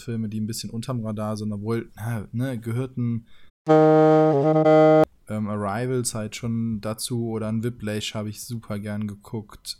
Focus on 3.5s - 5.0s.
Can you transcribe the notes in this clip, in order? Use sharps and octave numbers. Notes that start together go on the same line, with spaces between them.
D#3
C#3
D#3
D#3
D#3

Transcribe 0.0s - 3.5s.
Filme, die ein bisschen unterm Radar sind, obwohl, ne, gehörten